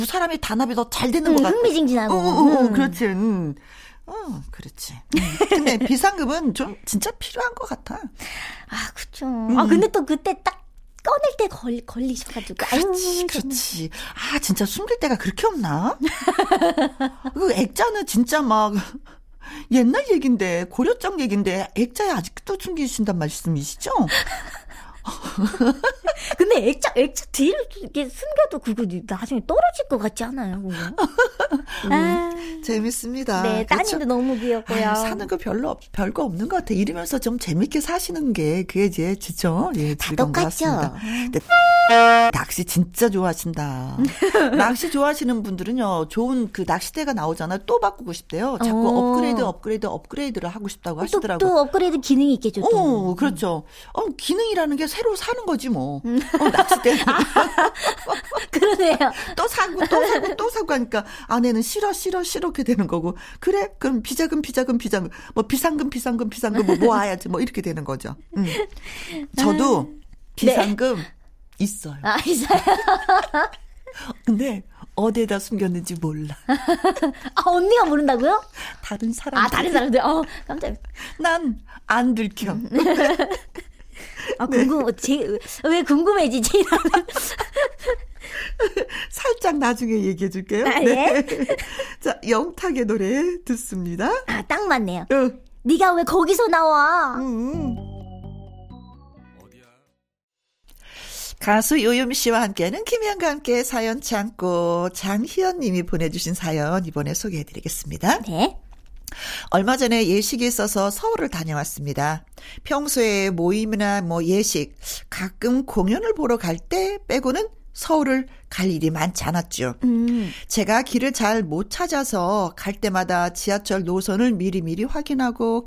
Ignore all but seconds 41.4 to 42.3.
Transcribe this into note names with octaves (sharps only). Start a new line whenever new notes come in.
F5
A#3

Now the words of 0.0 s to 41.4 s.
사람의 단합이 더잘 되는 음, 것 같고 흥미진진하고. 어, 어, 어, 음. 그렇지. 음. 어, 그렇지. 근데 비상금은 좀 진짜 필요한 것 같아. 아, 그쵸. 음. 아, 근데 또 그때 딱 꺼낼 때 걸, 걸리셔가지고. 그렇지, 아유, 그렇지. 아, 진짜 숨길 때가 그렇게 없나? 그 액자는 진짜 막, 옛날 얘긴데, 고려적 얘긴데, 액자에 아직도 숨기신단 말씀이시죠? 근데 액자, 액자 뒤를 이렇게 숨겨도 그거 나중에 떨어질 것 같지 않아요, 그거? 음, 아, 재밌습니다. 네, 따님도 그렇죠? 너무 귀엽고요. 아유, 사는 거 별로, 없, 별거 없는 것 같아. 이러면서 좀 재밌게 사시는 게, 그게 이제, 진짜, 예, 즐거운 것 같습니다. 근데